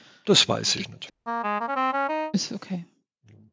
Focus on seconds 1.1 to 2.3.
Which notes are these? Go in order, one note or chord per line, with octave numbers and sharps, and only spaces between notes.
A#3
G#3
A#3
C#4
C4
C#4
D#4